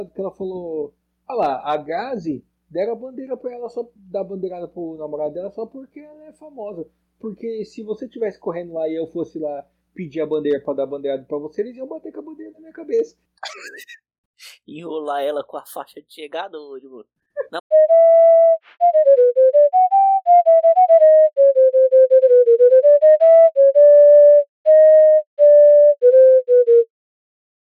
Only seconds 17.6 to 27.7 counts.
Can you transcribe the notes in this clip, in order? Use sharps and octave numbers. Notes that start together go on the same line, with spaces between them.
D#5
E5
F5
D#5
C#5
B4
C5
D5
F#5
G5
F5
E5
E5
F#5
E5
D#5
C#5
C5
C5
C5
C5
C5
B4
A#4
B4
C5
D5
D#5
E5
C#5
D5
D#5
D5
B4
C5
B4
A#4